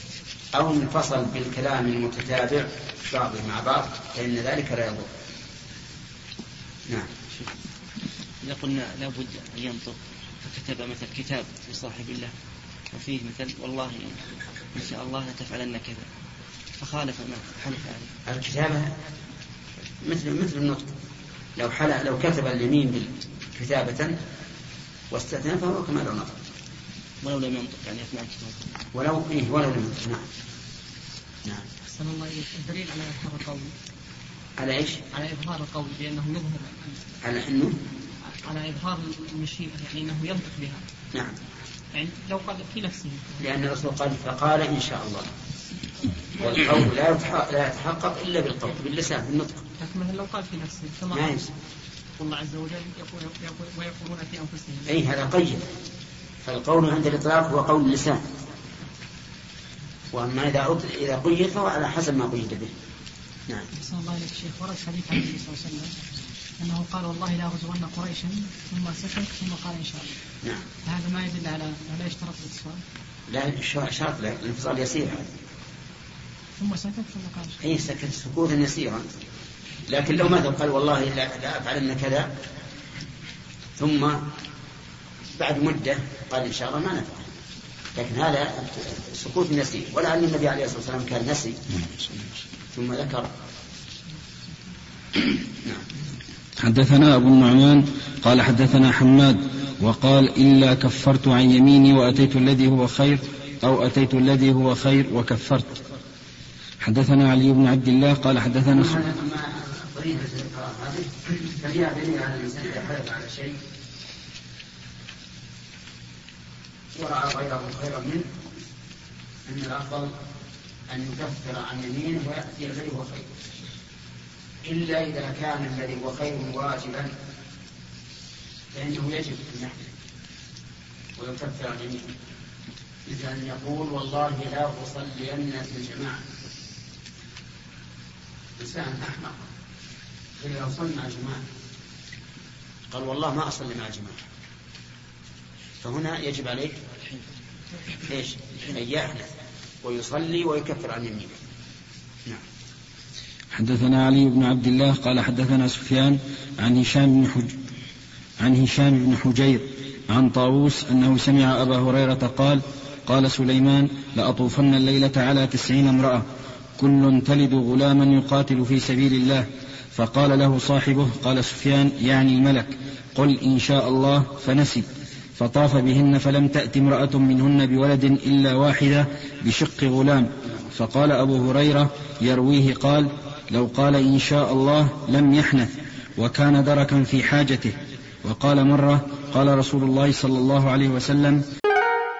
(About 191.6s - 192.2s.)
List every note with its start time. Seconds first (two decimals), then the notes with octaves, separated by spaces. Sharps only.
191.64 G#4
191.70 G5
191.76 F#5
191.81 A#4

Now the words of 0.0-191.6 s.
أو انفصل بالكلام المتتابع بعضه مع بعض فإن ذلك لا يضر. نعم. إذا قلنا لابد أن ينطق فكتب مثل كتاب لصاحب الله. وفيه مثل والله إن شاء الله لتفعلن كذا. فخالف ما حلف عليه. الكتابة مثل مثل النطق. لو حلف لو كتب اليمين كتابة واستثنى فهو كما لو نطق. ولو لم ينطق يعني أثناء الكتابة. ولو إيه ولو لم ينطق. نعم. نعم. أحسن الله إليك. الدليل على إظهار القول. على إيش؟ على إظهار القول بأنه يظهر. على أنه؟ على إظهار المشيئة يعني أنه ينطق بها. نعم. يعني لو قال في نفسه. لأن الرسول قال فقال إن شاء الله. والقول لا لا يتحقق إلا بالقول باللسان بالنطق. لكن مثلا لو قال في نفسه كما ما يمسك الله عز وجل يقول يقول ويقولون في أنفسهم. أي هذا قيد فالقول عند الإطلاق هو قول اللسان. وأما إذا إذا قيد فهو على حسب ما قيد به. نعم. الله عليه الشيخ ورد حديث عن النبي صلى الله عليه وسلم. أنه قال والله لا أغزون قريشا ثم سكت ثم قال إن شاء الله. نعم. هذا ما يدل على لا يشترط الاتصال. لا شرط الانفصال يسير. هذا. ثم سكت ثم قال اي سكت سكوتا يسيرا. لكن لو ماذا قال والله لا, لا افعلن كذا. ثم بعد مدة قال إن شاء الله ما نفعل. لكن هذا سكوت يسير. ولعل النبي عليه الصلاة والسلام كان نسي. ثم ذكر. نعم. حدثنا أبو النعمان قال حدثنا حماد وقال إلا كفرت عن يميني وأتيت الذي هو خير أو أتيت الذي هو خير وكفرت. حدثنا علي بن عبد الله قال حدثنا هذه ففيها ورأى غيره خيرا منه أن الأفضل أن يكفر عن يمينه ويأتي الذي هو خير. إلا إذا كان الذي هو خير واجبا فإنه يجب أن يحلف ويكفر عن يمينه. مثل أن يقول والله لا أصلين في الجماعة. إنسان أحمق. إذا أصلي مع جماعة قال والله ما أصلي مع جماعة فهنا يجب عليه إيش؟ أن يحنث ويصلي ويكفر عن يمينه. حدثنا علي بن عبد الله قال حدثنا سفيان عن هشام بن حج عن هشام بن حجير عن طاووس أنه سمع أبا هريرة قال قال سليمان لأطوفن الليلة على تسعين امرأة كل تلد غلاما يقاتل في سبيل الله. فقال له صاحبه قال سفيان يعني الملك قل إن شاء الله فنسي فطاف بهن فلم تأت امرأة منهن بولد إلا واحدة بشق غلام. فقال أبو هريرة يرويه قال لو قال إن شاء الله لم يحنث وكان دركا في حاجته. وقال مرة قال رسول الله صلى الله عليه وسلم